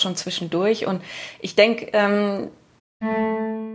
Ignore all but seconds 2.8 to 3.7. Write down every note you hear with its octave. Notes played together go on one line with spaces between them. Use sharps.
A3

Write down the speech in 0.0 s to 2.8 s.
schon zwischendurch. Und ich denke, ähm,